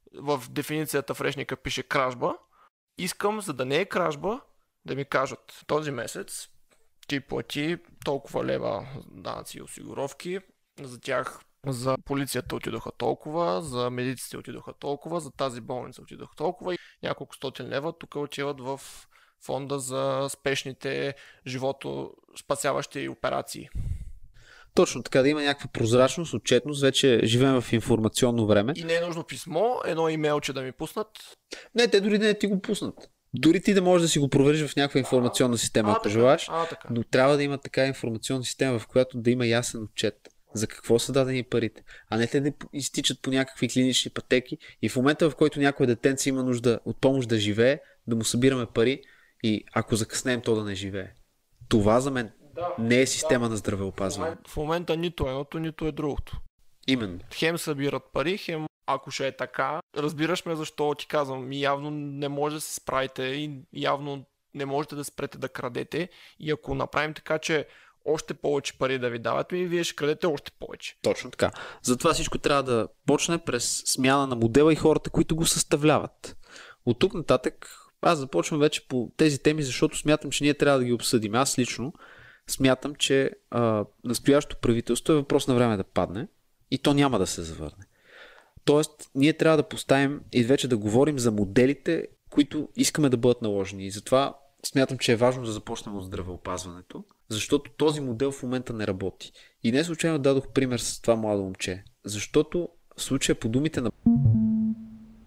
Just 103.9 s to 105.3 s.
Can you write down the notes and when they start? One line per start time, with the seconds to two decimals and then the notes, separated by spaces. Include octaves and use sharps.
104.06 A#3
104.16 C#3
104.25 A2
104.34 A3